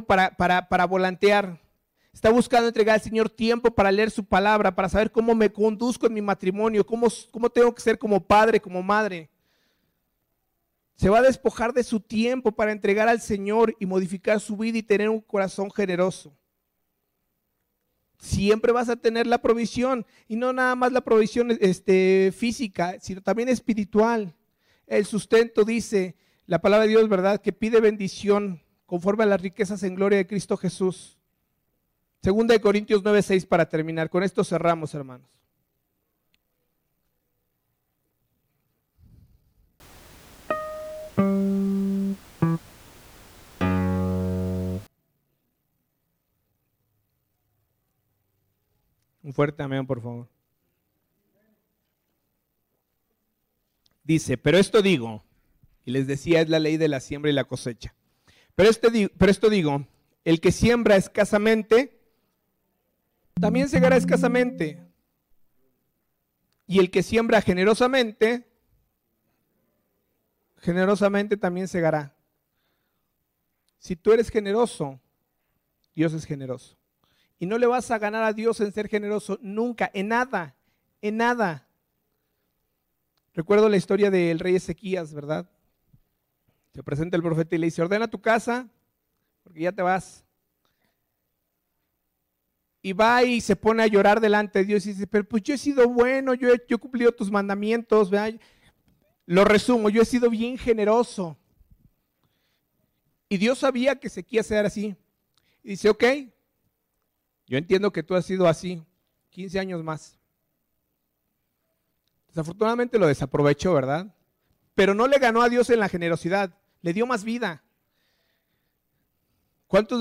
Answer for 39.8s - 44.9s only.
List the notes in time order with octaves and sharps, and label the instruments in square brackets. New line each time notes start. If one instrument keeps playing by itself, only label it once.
[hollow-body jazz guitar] D#5
G3
E3
[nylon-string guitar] F#2